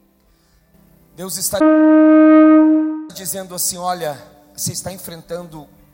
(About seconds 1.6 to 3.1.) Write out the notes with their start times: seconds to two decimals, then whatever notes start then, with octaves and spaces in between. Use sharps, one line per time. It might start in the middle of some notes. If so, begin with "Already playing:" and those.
Already playing: D#4